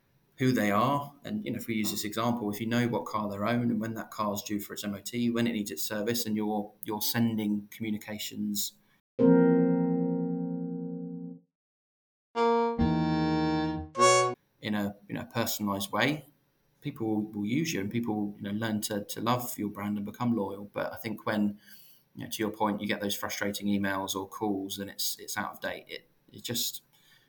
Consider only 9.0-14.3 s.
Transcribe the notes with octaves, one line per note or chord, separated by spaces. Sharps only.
E3 F3 A#3 C4 A#4 C5
A#3
E2 D#3 A#3
B2 C#5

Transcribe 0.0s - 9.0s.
who they are, and you know, if we use this example, if you know what car they're own and when that car is due for its MOT, when it needs its service, and you're you're sending communications